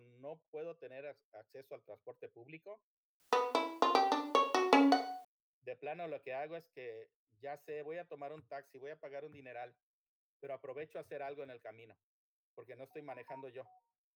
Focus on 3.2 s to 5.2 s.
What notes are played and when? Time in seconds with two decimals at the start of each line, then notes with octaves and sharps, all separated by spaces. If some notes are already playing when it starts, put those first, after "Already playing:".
3.33 B3
3.55 E4
3.82 F4
3.95 G4
4.12 D4
4.35 C#5
4.54 F#4
4.73 C#4
4.92 F#5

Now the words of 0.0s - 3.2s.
no puedo tener ac- acceso al transporte público.